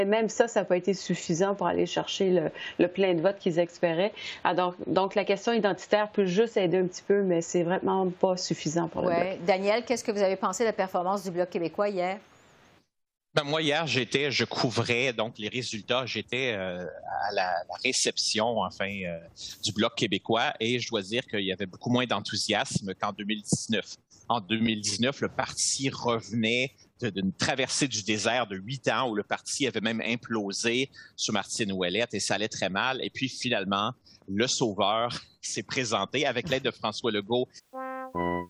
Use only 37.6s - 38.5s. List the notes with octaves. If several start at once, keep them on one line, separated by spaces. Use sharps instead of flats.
C4
F2 B5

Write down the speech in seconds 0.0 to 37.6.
même ça, ça n'a pas été suffisant pour aller chercher le, plein de votes qu'ils espéraient. Ah, donc, donc, la question identitaire peut juste aider un petit peu, mais c'est vraiment pas suffisant pour le ouais. Daniel, qu'est-ce que vous avez pensé de la performance du Bloc québécois hier? Ben, moi, hier, j'étais, je couvrais donc les résultats. J'étais euh, à la, réception, enfin, euh, du Bloc québécois et je dois dire qu'il y avait beaucoup moins d'enthousiasme qu'en 2019. En 2019, le parti revenait d'une traversée du désert de huit ans où le parti avait même implosé sous Martine Ouellette et ça allait très mal. Et puis finalement, le sauveur s'est présenté avec l'aide de François Legault